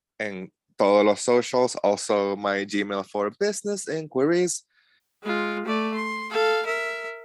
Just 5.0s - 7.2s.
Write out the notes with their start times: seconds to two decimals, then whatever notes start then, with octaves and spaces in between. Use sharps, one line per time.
5.23 G#3 F4
5.65 A3 D5
5.94 C6
6.31 A4 F5
6.66 A#4 E5